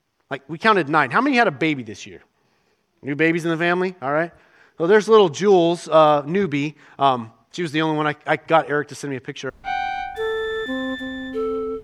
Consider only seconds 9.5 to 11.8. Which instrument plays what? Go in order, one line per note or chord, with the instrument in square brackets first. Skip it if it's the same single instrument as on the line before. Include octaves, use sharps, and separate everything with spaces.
[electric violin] F#5 G5
[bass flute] A4 [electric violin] A6
[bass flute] C4
C4
[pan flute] A4